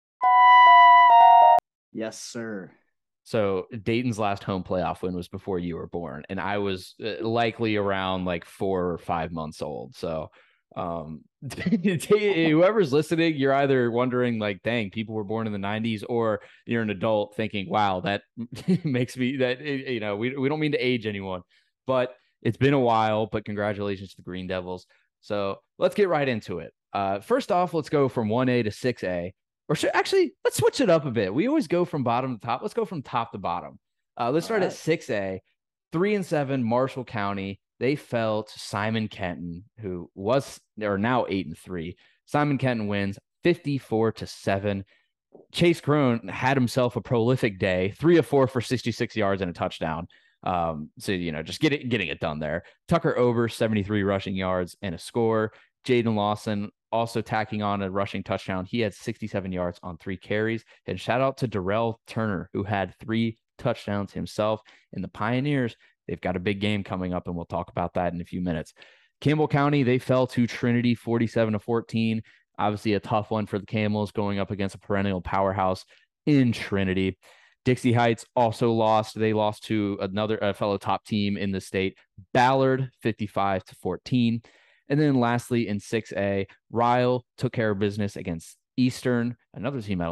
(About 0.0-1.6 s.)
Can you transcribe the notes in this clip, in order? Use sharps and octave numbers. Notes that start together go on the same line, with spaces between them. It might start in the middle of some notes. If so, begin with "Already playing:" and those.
F#5 B5
F5
F5 A#5
F#5
F5
D#5